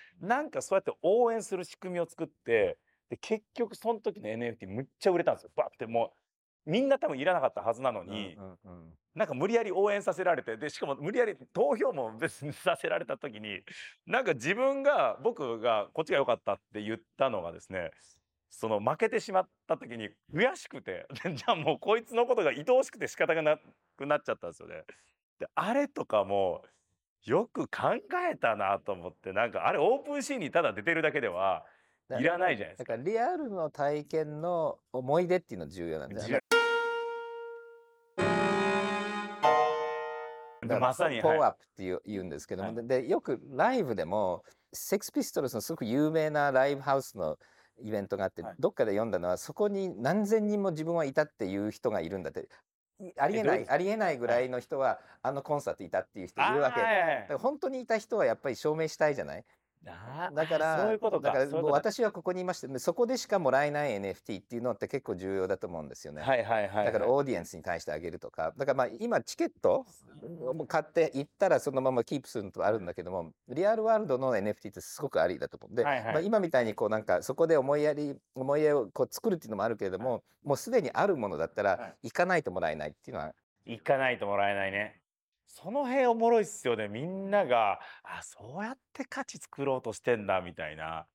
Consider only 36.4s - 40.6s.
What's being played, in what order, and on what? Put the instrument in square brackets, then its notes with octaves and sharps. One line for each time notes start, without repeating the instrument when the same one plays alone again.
[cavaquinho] A#4
[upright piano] A#1 C#3 F3 [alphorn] G3 [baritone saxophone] G#3
[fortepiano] A#4 D#5 F#5 A5 C6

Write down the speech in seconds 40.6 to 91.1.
だからまさにポーはいアップっていう言うんですけども、はでよくライブでもセックスピストルズのすごく有名なライブハウスのイベントがあって、はい。どっかで読んだのはそこに何千人も自分はいたっていう人がいるんだって。ありえないありえないぐらいの人はあのコンサートいたっていう人いるわけ。あーはいはいはい。だから本当にいた人はやっぱり証明したいじゃない？だからそういうことかだから私はここにいましてそこでしかもらえない NFT っていうのって結構重要だと思うんですよね。はいはいはいはいだからオーディエンスに対してあげるとかだからまあ今チケット を買って行ったらそのままキープするのとあるんだけどもリアルワールドの NFT ってすごくありだと思う。で、はいはいまあ、今みたいにこうなんかそこで思いやり思いやりをこう作るっていうのもあるけれども、もうすでにあるものだったはいら行かないともらえないっていうのは行かないともらえないね。その辺おもろいっすよね。みんなが、あ、そうやって価値作ろうとしてんだ、みたいな。